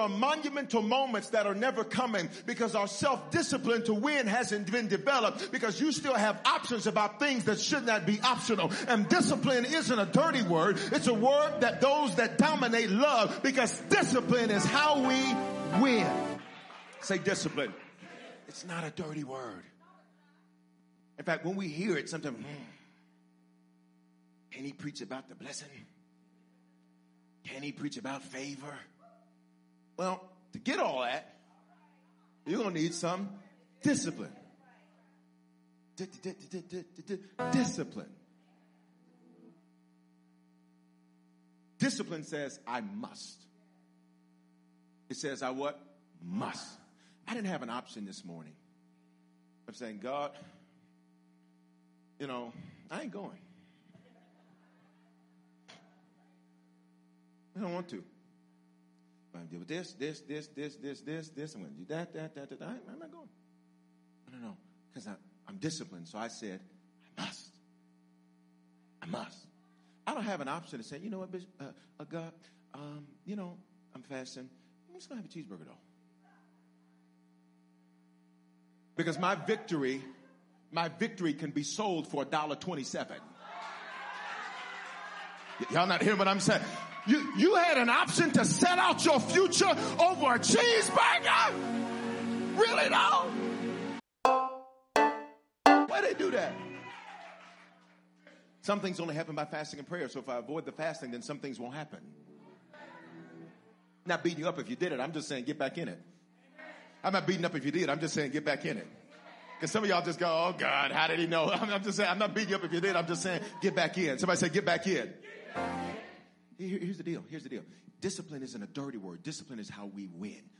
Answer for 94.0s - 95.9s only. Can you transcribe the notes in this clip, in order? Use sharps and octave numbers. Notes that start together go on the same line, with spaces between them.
C4
A3 D4
D4 G4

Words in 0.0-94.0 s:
on monumental moments that are never coming because our self-discipline to win hasn't been developed because you still have options about things that should not be optional. And discipline isn't a dirty word. It's a word that those that dominate love because discipline is how we win. Say discipline. It's not a dirty word. In fact, when we hear it, sometimes, hmm, can he preach about the blessing? Can he preach about favor? Well, to get all that, you're going to need some discipline. Discipline. Discipline says, I must. It says, I what? Must. I didn't have an option this morning of saying, God, you know, I ain't going. I don't want to. I'm going to deal with this, this, this, this, this, this, this. I'm going to do that, that, that, that. I, am not going. No, no, no. Because I'm disciplined. So I said, I must. I must. I don't have an option to say, you know what, uh, uh, God, um, you know, I'm fasting. I'm just going to have a cheeseburger, though. Because my victory my victory can be sold for a dollar twenty-seven. Y'all not hearing what I'm saying? You, you had an option to set out your future over a cheeseburger? Really though?